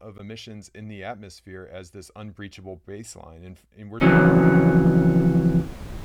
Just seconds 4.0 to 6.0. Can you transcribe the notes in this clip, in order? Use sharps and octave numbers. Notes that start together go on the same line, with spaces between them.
F2 C#3 E3 F#3 C#4